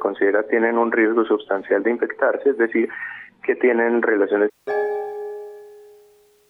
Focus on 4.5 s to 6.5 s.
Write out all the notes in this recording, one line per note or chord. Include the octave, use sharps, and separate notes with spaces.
G#4 D5 D#5 G5 G#5